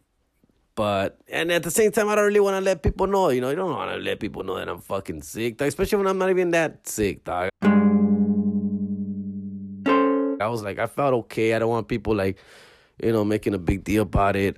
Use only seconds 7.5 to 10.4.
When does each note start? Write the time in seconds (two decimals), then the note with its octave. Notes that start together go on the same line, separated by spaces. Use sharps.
7.62 G2 G#3
9.86 C#4 A4 C5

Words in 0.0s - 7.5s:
but and at the same time, I don't really want to let people know. You know, you don't want to let people know that I'm fucking sick, especially when I'm not even that sick, dog.